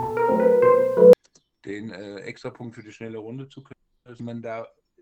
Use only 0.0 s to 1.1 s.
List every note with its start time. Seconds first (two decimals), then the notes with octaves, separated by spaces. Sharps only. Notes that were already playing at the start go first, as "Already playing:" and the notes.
Already playing: B2 A4
0.17 A#4
0.28 F#3 A3 C4
0.40 B4
0.62 B2 C5
0.97 F#3 A3 B4